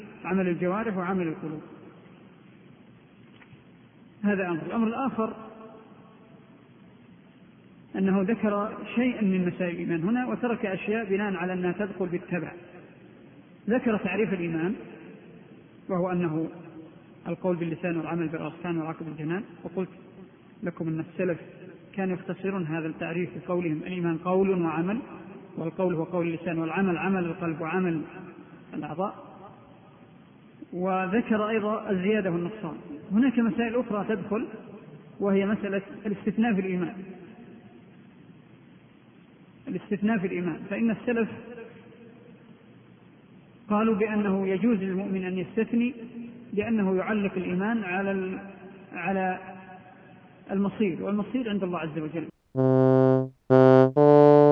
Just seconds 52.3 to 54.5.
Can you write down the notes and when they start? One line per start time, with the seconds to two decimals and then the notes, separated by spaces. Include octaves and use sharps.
52.57 C3
53.50 C3
53.97 D3